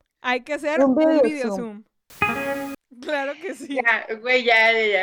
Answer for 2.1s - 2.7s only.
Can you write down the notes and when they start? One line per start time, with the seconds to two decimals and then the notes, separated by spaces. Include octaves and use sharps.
2.22 G#4
2.29 A#3
2.35 C#4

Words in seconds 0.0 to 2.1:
Hay que hacer Un un video Zoom. Zoom.